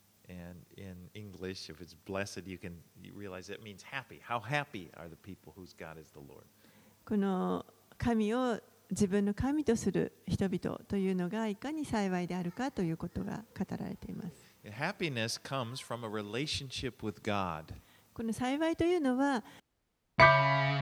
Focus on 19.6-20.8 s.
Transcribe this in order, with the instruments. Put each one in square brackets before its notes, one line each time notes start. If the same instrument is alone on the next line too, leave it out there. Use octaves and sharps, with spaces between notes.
[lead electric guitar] C#3 [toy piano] E5 D6 [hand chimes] B5 [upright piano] G6 B6 C#7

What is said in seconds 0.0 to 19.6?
And in English, if it's blessed, you can realize that means happy. How happy are the people whose God is the Lord? この神を 自分の神とする人々というのがいかに幸いであるかということが語られています Happiness comes from a relationship with God. この幸いというのは